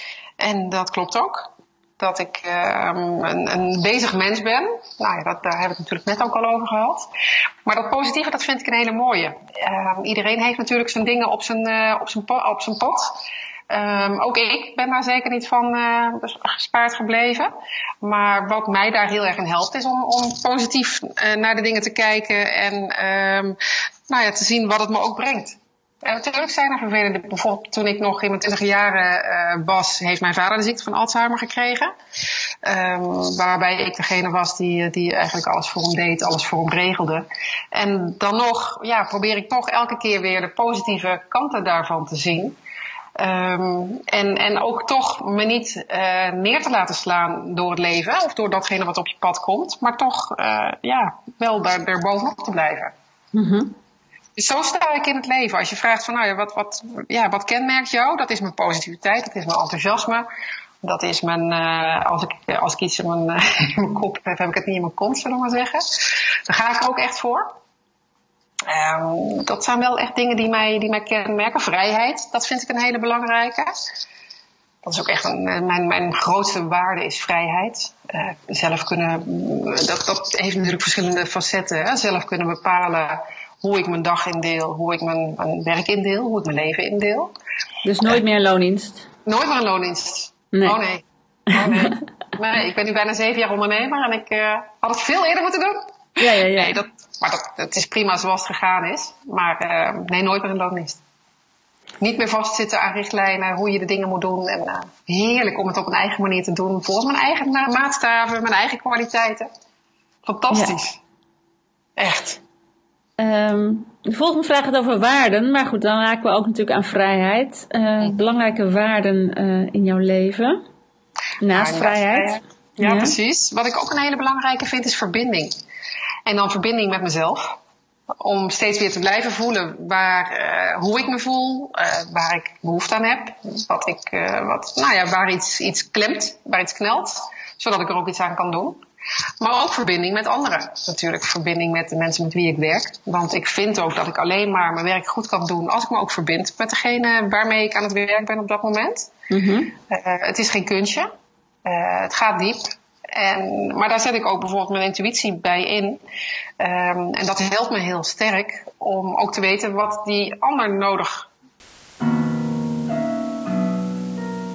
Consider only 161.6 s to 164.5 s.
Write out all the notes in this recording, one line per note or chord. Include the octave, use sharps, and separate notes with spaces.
F2 B2 D#3 A#3 F#4 B5
C#4 D#4 E5 F5 F#6
B2 F#3 D4 E5 D#6
A#4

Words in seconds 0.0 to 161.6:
En dat klopt ook. Dat ik uh, een, een, bezig mens ben. Nou ja, dat, daar hebben we het natuurlijk net ook al over gehad. Maar dat positieve, dat vind ik een hele mooie. Uh, iedereen heeft natuurlijk zijn dingen op zijn, uh, op zijn, op zijn pot. Um, ook ik ben daar zeker niet van uh, gespaard gebleven. Maar wat mij daar heel erg in helpt, is om, om positief uh, naar de dingen te kijken en nou ja, te zien wat het me ook brengt. En natuurlijk zijn er vervelende. Bijvoorbeeld toen ik nog in mijn twintig jaren uh, was, heeft mijn vader de ziekte van Alzheimer gekregen. Um, waarbij ik degene was die, die eigenlijk alles voor hem deed, alles voor hem regelde. En dan nog, ja, probeer ik toch elke keer weer de positieve kanten daarvan te zien. Um, en, en ook toch me niet uh, neer te laten slaan door het leven of door datgene wat op je pad komt, maar toch uh, ja, wel daar, er bovenop te blijven. -hmm. Dus zo sta ik in het leven. Als je vraagt van nou ja, wat, wat, ja, wat kenmerkt jou? Dat is mijn positiviteit, dat is mijn enthousiasme. Dat is mijn, uh, als, ik, als ik iets in mijn, kop heb, heb ik het niet in mijn kont, zullen we maar zeggen. Dan ga ik ook echt voor. Um, dat zijn wel echt dingen die mij, die mij kenmerken. Vrijheid, dat vind ik een hele belangrijke. Dat is ook echt een, mijn, mijn grootste waarde is vrijheid. Uh, zelf kunnen, dat, dat heeft natuurlijk verschillende facetten. Hè? Zelf kunnen bepalen hoe ik mijn dag indeel, hoe ik mijn, mijn werk indeel, hoe ik mijn leven indeel. Dus nooit meer een loondienst? Nooit meer een loondienst. Nee. Oh nee. Oh nee. nee. Ik ben nu bijna zeven jaar ondernemer en ik uh, had het veel eerder moeten doen. Ja, ja, ja. Nee, dat, maar dat, het is prima zoals het gegaan is. Maar uh, nee, nooit meer een loondienst. Niet meer vastzitten aan richtlijnen, hoe je de dingen moet doen. En uh, heerlijk om het op een eigen manier te doen. Volgens mijn eigen maatstaven, mijn eigen kwaliteiten. Fantastisch. Ja. Echt. Um, de volgende vraag gaat over waarden. Maar goed, dan raken we ook natuurlijk aan vrijheid. Uh, ja. Belangrijke waarden in jouw leven. Naast vrijheid. Ja, ja, precies. Wat ik ook een hele belangrijke vind is verbinding. En dan verbinding met mezelf. Om steeds weer te blijven voelen waar, uh, hoe ik me voel, uh, waar ik behoefte aan heb. Wat ik, wat, nou ja, waar iets, iets klemt, waar iets knelt. Zodat ik er ook iets aan kan doen. Maar ook verbinding met anderen. Natuurlijk verbinding met de mensen met wie ik werk. Want ik vind ook dat ik alleen maar mijn werk goed kan doen als ik me ook verbind met degene waarmee ik aan het werk ben op dat moment. Mm -hmm. het is geen kunstje. het gaat diep. En, maar daar zet ik ook bijvoorbeeld mijn intuïtie bij in. Um, en dat helpt me heel sterk om ook te weten wat die ander nodig